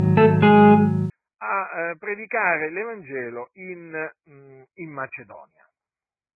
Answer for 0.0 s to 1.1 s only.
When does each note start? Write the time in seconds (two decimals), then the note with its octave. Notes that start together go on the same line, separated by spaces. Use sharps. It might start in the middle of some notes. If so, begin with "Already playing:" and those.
Already playing: G#2 D#3 F#3
0.17 A3 A4
0.42 G#3 G#4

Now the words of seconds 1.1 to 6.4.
a eh, predicare l'Evangelo in, mm, in Macedonia.